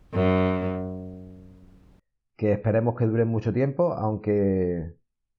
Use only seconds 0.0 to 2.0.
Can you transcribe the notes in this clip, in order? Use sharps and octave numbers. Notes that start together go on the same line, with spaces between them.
F#2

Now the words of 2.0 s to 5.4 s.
que esperemos que duren mucho tiempo, aunque